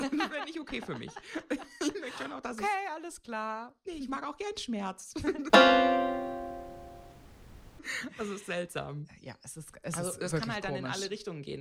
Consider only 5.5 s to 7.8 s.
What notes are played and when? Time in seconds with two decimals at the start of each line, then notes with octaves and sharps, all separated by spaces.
5.53 C4 C#4 F4 G4 B4